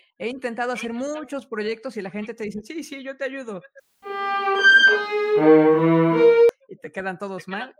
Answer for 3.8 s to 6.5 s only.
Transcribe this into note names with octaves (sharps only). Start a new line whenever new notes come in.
G4
G6
G#4
D#3
E3
A#4